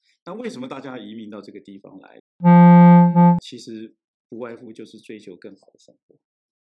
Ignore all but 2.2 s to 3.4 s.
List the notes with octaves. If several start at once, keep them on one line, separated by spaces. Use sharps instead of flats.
F3
F3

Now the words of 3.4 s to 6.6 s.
其实不外乎就是追求更好的生活。